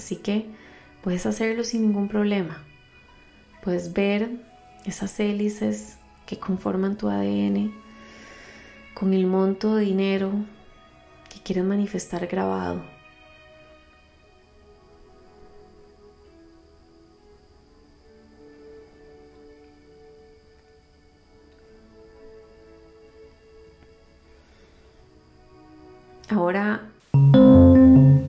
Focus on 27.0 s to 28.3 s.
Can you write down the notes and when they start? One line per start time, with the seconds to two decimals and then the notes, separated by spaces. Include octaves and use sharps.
27.14 C#3
27.34 G#3 C4 C5
27.54 F2
27.75 C4
27.96 C#3